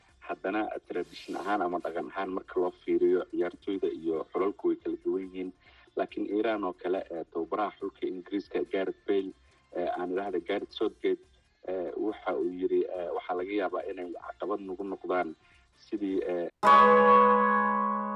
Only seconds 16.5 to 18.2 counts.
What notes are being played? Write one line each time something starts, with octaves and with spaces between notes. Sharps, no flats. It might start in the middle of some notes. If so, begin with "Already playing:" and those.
G#3 B4 C#5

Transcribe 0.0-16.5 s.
Haddana tradition ahaan ama dhaqan ahaan marka loo fiiriyo ciyaartooyda iyo xulalku way kala duwan yihiin. Laakiin iiraan oo kale tababaraha xulka ingiriiska garet bale aan idhahda garet southgate waxa uu yiri waxaa laga yaabaa inay caqabad nagu noqdaan sidii